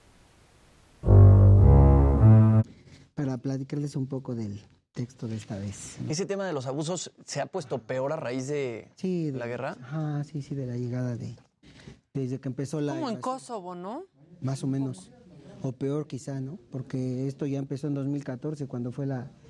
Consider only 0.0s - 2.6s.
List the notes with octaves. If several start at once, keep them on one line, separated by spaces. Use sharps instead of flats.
G1
C#2
A2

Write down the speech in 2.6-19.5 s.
para platicarles un poco del texto de esta vez. Ese tema de los abusos se ha puesto peor a raíz de Sí, de- la guerra. Ajá, sí, sí, de la llegada de. Desde que empezó la. Como en Kosovo, ¿no? Más o menos. O peor, quizá, ¿no? Porque esto ya empezó en 2014, cuando fue la,